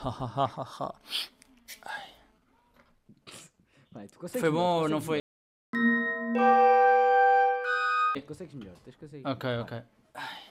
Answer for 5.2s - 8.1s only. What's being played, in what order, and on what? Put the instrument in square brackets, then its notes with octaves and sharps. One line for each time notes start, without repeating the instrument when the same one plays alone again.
[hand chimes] A#3 A#6
[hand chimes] B4 D6 [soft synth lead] G5
[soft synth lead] D#6 [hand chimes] F#6 G6